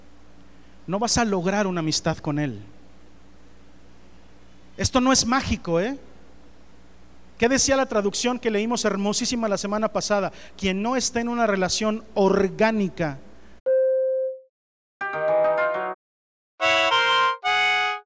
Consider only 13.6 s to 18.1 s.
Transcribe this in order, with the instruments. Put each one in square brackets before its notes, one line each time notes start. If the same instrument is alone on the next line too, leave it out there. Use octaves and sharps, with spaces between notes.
[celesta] C5
[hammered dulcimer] G4
D#3
E3
D#4
F4
F#3
[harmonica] E4 C#5 F#5
A#4 C5 C6
G#4 F#5